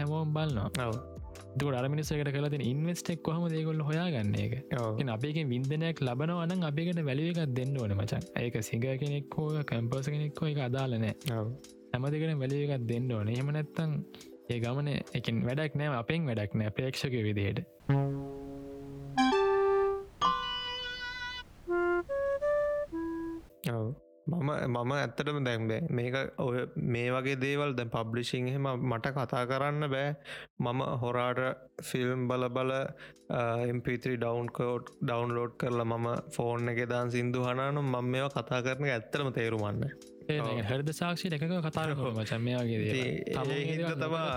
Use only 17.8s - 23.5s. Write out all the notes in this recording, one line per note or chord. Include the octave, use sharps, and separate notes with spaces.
C#3
C4 G5 G#6
G4 A5
B4 C6 D6
F4
C#5
D5
E4